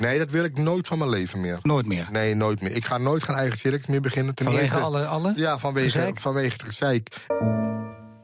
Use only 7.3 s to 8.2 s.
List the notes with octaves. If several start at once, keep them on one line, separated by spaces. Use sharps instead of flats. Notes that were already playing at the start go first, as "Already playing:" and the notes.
Already playing: A#4 D5
A2